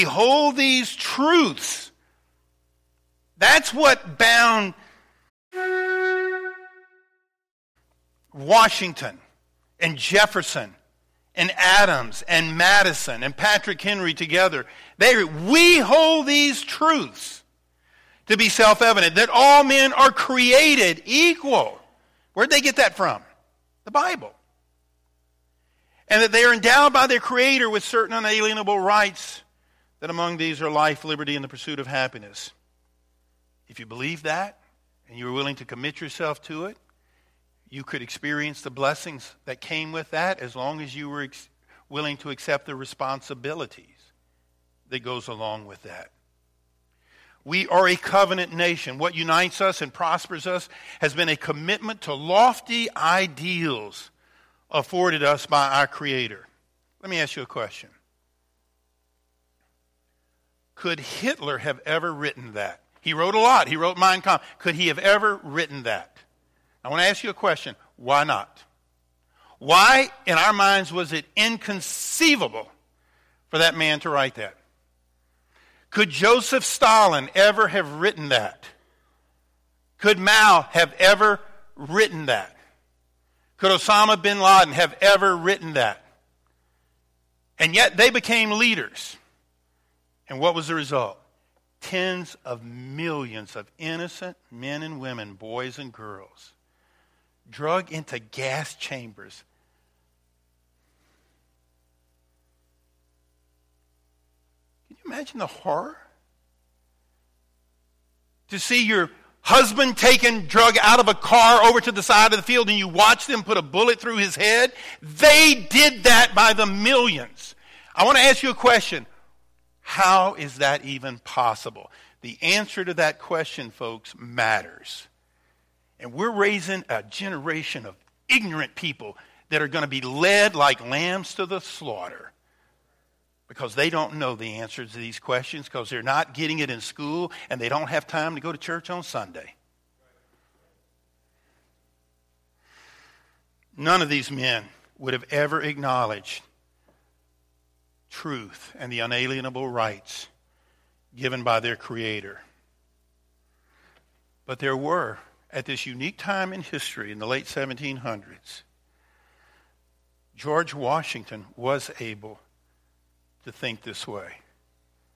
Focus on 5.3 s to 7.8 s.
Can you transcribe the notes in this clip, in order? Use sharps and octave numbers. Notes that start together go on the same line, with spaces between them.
F#4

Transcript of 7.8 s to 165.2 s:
Washington and Jefferson and Adams and Madison and Patrick Henry together. They, we hold these truths to be self evident that all men are created equal. Where'd they get that from? The Bible. And that they are endowed by their Creator with certain unalienable rights, that among these are life, liberty, and the pursuit of happiness. If you believe that, and you are willing to commit yourself to it, you could experience the blessings that came with that as long as you were ex- willing to accept the responsibilities that goes along with that. We are a covenant nation. What unites us and prospers us has been a commitment to lofty ideals afforded us by our Creator. Let me ask you a question. Could Hitler have ever written that? He wrote a lot. He wrote Mein Kampf. Could he have ever written that? I want to ask you a question. Why not? Why, in our minds, was it inconceivable for that man to write that? Could Joseph Stalin ever have written that? Could Mao have ever written that? Could Osama bin Laden have ever written that? And yet they became leaders. And what was the result? Tens of millions of innocent men and women, boys and girls, drug into gas chambers. Can you imagine the horror? To see your husband taken drug out of a car over to the side of the field and you watch them put a bullet through his head. They did that by the millions. I want to ask you a question. How is that even possible? The answer to that question, folks, matters. And we're raising a generation of ignorant people that are going to be led like lambs to the slaughter because they don't know the answers to these questions because they're not getting it in school and they don't have time to go to church on Sunday. None of these men would have ever acknowledged truth and the unalienable rights given by their Creator. But there were at this unique time in history in the late 1700s, George Washington was able to think this way.